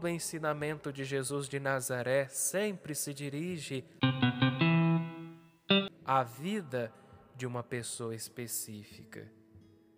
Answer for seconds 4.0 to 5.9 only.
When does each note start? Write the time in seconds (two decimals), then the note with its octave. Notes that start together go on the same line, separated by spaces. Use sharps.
4.03 C3
4.22 B2
4.42 C3
4.61 E3
5.70 G3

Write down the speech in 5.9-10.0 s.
à vida de uma pessoa específica,